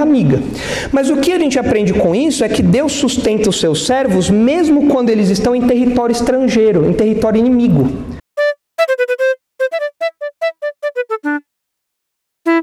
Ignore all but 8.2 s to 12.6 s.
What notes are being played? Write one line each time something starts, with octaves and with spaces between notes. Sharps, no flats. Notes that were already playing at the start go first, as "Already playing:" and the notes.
D5
E5
C5
B4
B4
C5
C5
E5
D5
E5
D5
E5
D5
D5
B4
A4
D4
E4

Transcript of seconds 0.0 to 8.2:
amiga. Mas o que a gente aprende com isso é que Deus sustenta os seus servos mesmo quando eles estão em território estrangeiro, em território inimigo.